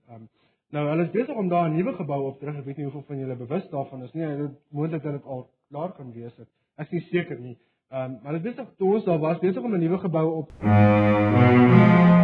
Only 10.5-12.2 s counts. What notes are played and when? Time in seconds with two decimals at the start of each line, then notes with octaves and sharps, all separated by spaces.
10.62 G#2
11.33 B2
11.67 F3 G#3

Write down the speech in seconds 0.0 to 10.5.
Ehm um, nou hulle is besig om daar 'n nuwe gebou op te rig. Ek weet nie hoeveel van julle bewus daarvan is nie. Dit moontlik dat dit al klaar kan wees. Ek is seker nie. Ehm um, maar hulle besig toe ons daar was besig om 'n nuwe gebou op